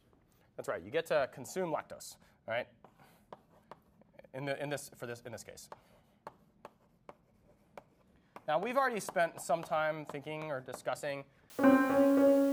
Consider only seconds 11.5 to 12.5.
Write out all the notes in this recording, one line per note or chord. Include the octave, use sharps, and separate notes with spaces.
C#4
C4
C#4
C#4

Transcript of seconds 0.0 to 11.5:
That's right. You get to consume lactose, right? In, the, in, this, for this, in this case. Now, we've already spent some time thinking or discussing